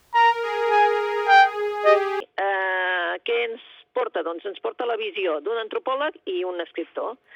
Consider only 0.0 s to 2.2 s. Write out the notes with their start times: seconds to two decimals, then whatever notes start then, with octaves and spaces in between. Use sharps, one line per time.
0.14 A#4 A#5
0.43 G#4
0.71 G#4 G#5
1.28 G5
1.84 G4 D#5